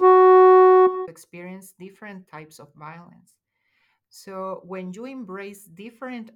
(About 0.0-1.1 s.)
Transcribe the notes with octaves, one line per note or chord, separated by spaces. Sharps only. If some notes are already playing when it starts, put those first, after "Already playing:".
F#4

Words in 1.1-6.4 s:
experience different types of violence. So when you embrace different